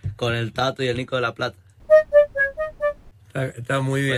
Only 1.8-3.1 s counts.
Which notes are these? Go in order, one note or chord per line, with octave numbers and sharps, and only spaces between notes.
D#5
D5
C#5
D#5
D5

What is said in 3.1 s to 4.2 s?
Está, está muy bien.